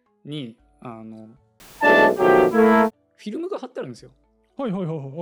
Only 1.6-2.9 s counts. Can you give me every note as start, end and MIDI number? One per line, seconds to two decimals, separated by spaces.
1.82 2.07 35
1.82 2.07 45
1.82 2.07 56
1.82 2.07 62
1.82 2.07 76
1.82 2.07 81
2.18 2.45 47
2.18 2.45 51
2.18 2.45 53
2.18 2.45 54
2.18 2.45 57
2.18 2.45 67
2.53 2.82 57
2.53 2.82 58
2.53 2.82 64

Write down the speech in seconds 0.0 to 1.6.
にあの